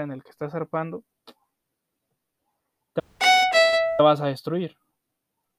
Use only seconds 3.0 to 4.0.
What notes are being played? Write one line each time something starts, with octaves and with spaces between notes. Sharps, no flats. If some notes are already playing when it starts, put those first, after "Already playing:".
F#5
E5